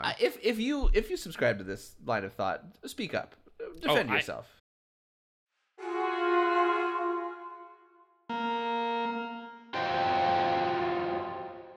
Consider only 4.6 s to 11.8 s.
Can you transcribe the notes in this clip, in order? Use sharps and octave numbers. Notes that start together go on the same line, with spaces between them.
F4 F#4 G#4
A#3
F4 F#4 C5 D#5 F5 G5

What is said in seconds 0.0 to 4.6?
I- if if you if you subscribe to this line of thought, speak up, defend Oh, I- yourself.